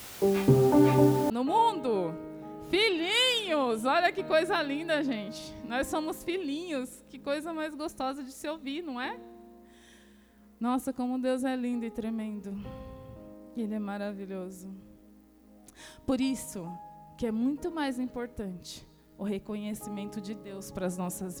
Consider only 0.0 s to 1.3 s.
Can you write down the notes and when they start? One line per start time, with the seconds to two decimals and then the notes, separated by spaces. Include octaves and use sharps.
0.22 G3
0.48 C3
0.72 D4
0.98 D4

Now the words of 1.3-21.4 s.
no mundo. Filhinhos, olha que coisa linda, gente. Nós somos filhinhos, que coisa mais gostosa de se ouvir, não é? Nossa, como Deus é lindo e tremendo. Ele é maravilhoso. Por isso, que é muito mais importante o reconhecimento de Deus para as nossas